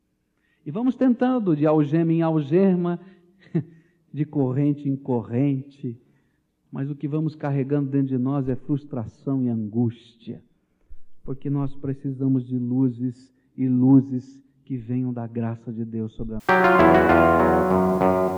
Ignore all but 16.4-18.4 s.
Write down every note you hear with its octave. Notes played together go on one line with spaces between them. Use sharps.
F#3 G4
F4
E2 E4
F#4
E2 F4
F#3
F#2
F#2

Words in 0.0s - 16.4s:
E vamos tentando de algema em algema, de corrente em corrente, mas o que vamos carregando dentro de nós é frustração e angústia, porque nós precisamos de luzes e luzes que venham da graça de Deus sobre a